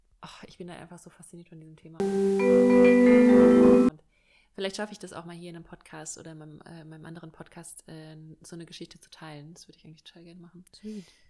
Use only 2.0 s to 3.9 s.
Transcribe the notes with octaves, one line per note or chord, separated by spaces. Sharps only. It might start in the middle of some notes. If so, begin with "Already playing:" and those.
Already playing: G3 G4
B3 B4
B3 B4
B3 B4
A3 A4
G3 G4
E4
E4
C4
C4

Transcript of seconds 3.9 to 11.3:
Und vielleicht schaffe ich das auch mal hier in einem Podcast oder in meinem, äh, meinem anderen Podcast, äh, so eine Geschichte zu teilen. Das würde ich eigentlich total gerne machen. Sweet.